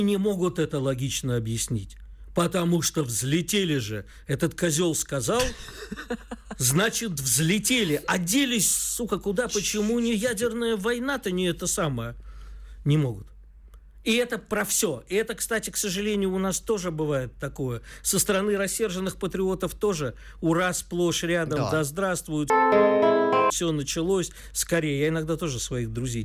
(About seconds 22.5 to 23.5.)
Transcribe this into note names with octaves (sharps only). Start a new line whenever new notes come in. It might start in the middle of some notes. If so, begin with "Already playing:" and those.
Already playing: C4 A4
G#3
E4
C4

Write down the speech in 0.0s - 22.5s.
не могут это логично объяснить. Потому что взлетели же. Этот козел сказал, значит, взлетели. А делись, сука, куда, почему не ядерная война-то не это самое? Не могут. И это про все. И это, кстати, к сожалению, у нас тоже бывает такое. Со стороны рассерженных патриотов тоже ура сплошь рядом, да, да здравствует,